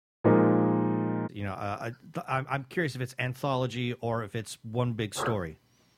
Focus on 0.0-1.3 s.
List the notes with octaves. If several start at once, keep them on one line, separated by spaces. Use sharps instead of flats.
A#2 F3 G#3 D#4 A#4